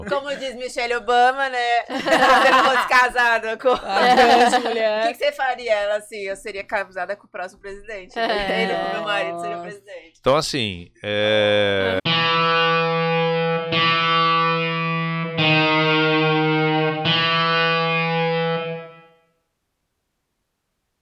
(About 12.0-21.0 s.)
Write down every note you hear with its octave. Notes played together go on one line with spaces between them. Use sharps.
E3
E3
D#3
E3